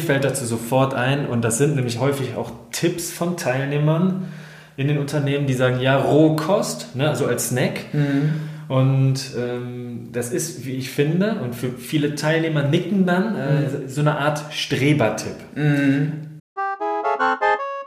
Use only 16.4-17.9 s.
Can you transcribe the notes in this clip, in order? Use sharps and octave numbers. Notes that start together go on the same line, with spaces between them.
G4
E4 G#4
G#4 A4 C#5 E5 F5
C4 A4 C5 C#6 F6 F#6
G#4 C5 D#5 A5 C6
C#5